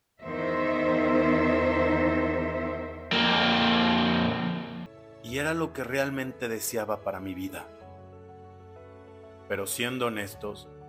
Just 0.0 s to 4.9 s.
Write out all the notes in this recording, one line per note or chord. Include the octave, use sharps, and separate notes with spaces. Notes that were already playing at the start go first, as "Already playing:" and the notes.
E2 D#3 C5 E5
F2 A#3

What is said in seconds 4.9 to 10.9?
y era lo que realmente deseaba para mi vida. Pero siendo honestos,